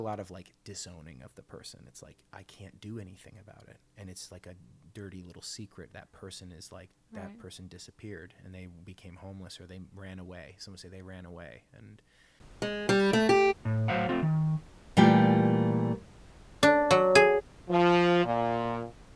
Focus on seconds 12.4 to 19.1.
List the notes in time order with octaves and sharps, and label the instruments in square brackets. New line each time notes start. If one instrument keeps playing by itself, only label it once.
[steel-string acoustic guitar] G#3
G3
A3
G4
[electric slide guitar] A2
A2 F#3 C5 F5 F#5
A3 C4 F4
D#3
[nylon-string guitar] A#2 E3 G3 A3 F4 G4
[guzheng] D4
F#3
G#4
[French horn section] F3
A#2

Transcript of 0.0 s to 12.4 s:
lot of like disowning of the person. It's like I can't do anything about it, and it's like a dirty little secret. That person is like that Right. person disappeared and they became homeless or they ran away. Someone say they ran away, and